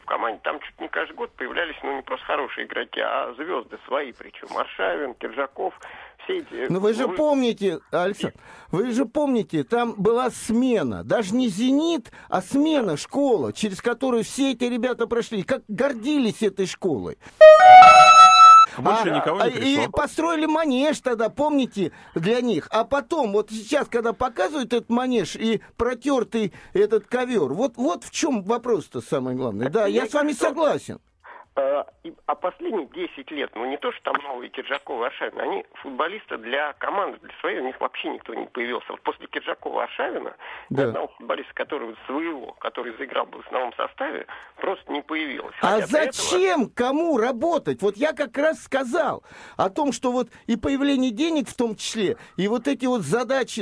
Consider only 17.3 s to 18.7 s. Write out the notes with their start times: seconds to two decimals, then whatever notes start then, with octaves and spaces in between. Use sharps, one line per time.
17.41 D#5
17.60 F#5
17.82 E6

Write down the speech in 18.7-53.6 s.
Больше А- никого не а- И пришло. построили манеж тогда, помните, для них. А потом, вот сейчас, когда показывают этот манеж и протертый этот ковер, вот, вот в чем вопрос-то самое главное. Да, я с вами согласен. А, а последние 10 лет, ну не то, что там новые Киржакова Аршавина, они футболисты для команды, для своей, у них вообще никто не появился. Вот после Киржакова Аршавина да. одного футболиста, который своего, который заиграл бы в основном составе, просто не появилось. А Хотя зачем этого... кому работать? Вот я как раз сказал о том, что вот и появление денег в том числе, и вот эти вот задачи